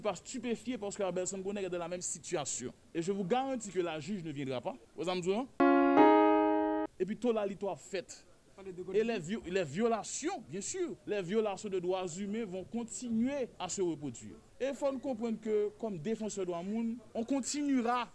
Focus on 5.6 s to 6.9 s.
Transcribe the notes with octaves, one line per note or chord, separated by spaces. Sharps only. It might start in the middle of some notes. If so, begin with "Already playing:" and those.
Already playing: C#4 F4
D#4 G#4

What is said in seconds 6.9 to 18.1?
Et puis toute la l'histoire faite. Et les, les, violations, bien sûr, les violations de droits humains vont continuer à se reproduire. Et il faut comprendre que, comme défenseur de droits on continuera